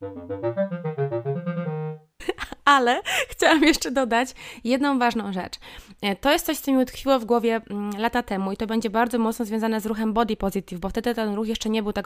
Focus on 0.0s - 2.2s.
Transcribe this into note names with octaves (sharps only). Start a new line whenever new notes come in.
G2
F2
G2
A#2
G3
F3
D#3
C#3
A#2
C#3
F3
F3
F3
D#3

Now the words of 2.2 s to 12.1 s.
ale chciałam jeszcze dodać jedną ważną rzecz. E, to jest coś, co mi utkwiło w głowie mm, lata temu i to będzie bardzo mocno związane z ruchem body positive, bo wtedy ten ruch jeszcze nie był tak